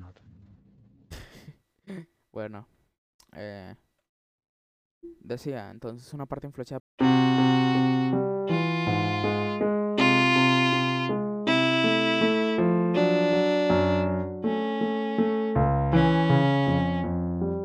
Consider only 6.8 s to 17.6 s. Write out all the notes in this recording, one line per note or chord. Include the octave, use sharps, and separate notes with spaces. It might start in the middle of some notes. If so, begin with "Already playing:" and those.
C3 F#4
C3
C3
G3
E3 F4
G#2
G#3
G#3
C3 F4
C3
C3
G#3
C3 E4
A3
A3
F3
F#3 D4
F#3
F#2
F#3
A3 C#4
A3
A3
C#2
E3 C#4
C#3
F2
F2
G3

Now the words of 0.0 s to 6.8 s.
nota. Bueno, eh, decía, entonces una parte influenciada